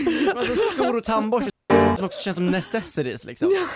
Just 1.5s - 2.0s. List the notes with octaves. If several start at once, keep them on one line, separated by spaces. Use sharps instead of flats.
F#2 D3 G3 A#3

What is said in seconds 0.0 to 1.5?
alltså, skor och tandborste